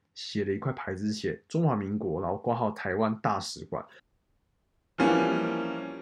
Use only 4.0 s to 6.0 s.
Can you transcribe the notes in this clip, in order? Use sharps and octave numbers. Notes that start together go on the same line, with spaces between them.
E3 F3 G3 A#3 C#4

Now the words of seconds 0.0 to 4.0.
写了一块牌子，写中华民国，然后挂号台湾大使馆。